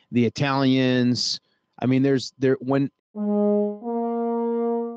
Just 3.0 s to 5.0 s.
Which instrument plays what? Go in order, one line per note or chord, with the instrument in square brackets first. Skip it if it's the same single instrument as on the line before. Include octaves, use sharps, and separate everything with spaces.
[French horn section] G#3
A#3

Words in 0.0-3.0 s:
the Italians. I mean, there's there when